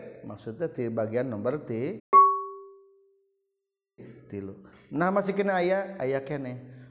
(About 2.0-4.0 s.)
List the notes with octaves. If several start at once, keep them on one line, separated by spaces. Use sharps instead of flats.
G4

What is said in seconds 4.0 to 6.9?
tilu. Nah masih kena ayah ayah kene.